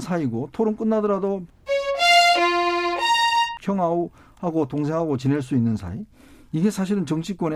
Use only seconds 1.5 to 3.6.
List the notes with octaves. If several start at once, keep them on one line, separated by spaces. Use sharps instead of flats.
C#5
F5
F4
A#5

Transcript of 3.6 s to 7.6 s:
형하고 하고 동생하고 지낼 수 있는 사이. 이게 사실은 정치권에